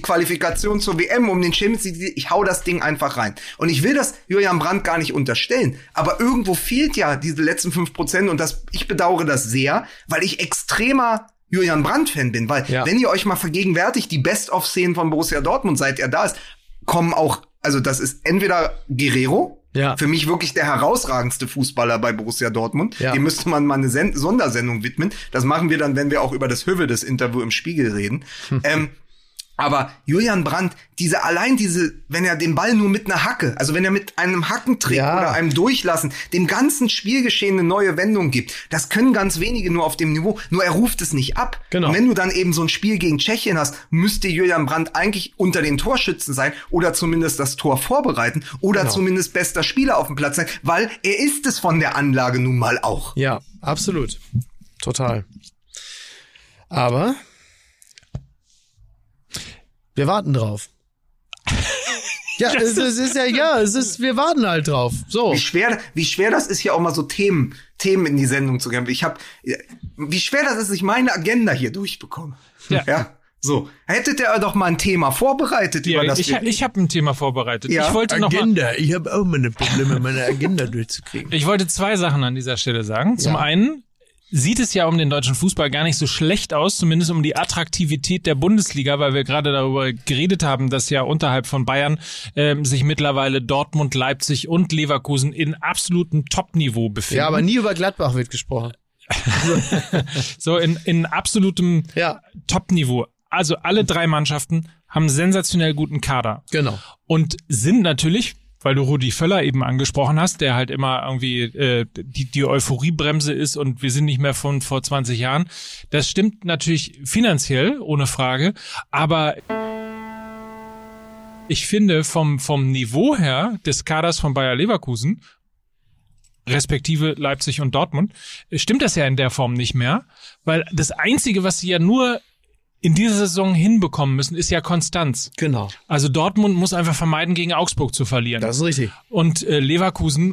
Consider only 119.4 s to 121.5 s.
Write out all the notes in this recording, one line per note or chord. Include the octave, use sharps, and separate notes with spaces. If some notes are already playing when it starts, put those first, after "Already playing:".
A3